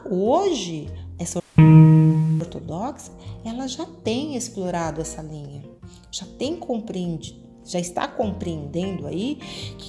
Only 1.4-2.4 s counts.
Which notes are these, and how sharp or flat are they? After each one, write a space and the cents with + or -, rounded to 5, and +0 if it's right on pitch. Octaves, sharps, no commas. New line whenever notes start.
D#3 +20